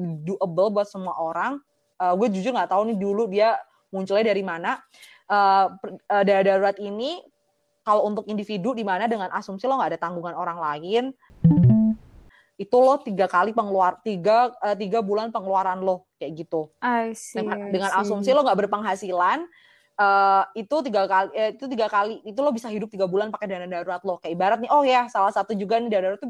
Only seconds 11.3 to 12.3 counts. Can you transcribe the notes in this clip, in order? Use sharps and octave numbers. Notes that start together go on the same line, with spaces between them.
E3
D4
F3
B2
A3